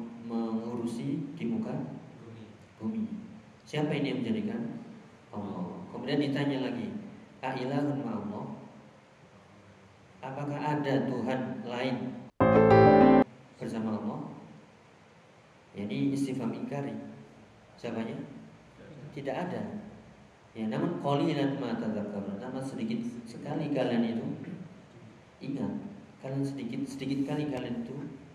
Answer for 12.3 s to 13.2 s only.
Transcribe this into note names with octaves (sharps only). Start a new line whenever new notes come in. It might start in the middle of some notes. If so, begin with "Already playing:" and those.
A1 C5
A1 A4
A2 G4
A2 D4
C4